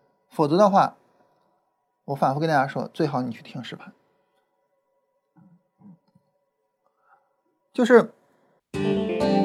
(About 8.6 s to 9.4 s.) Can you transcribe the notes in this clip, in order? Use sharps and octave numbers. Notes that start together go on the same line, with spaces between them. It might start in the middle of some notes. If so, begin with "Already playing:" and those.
D2 D3 G3 D4
A3
A3
F3
C3 G3 C4 D4